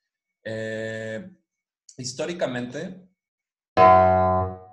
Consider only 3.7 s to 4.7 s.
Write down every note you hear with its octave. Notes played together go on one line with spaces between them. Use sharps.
F#2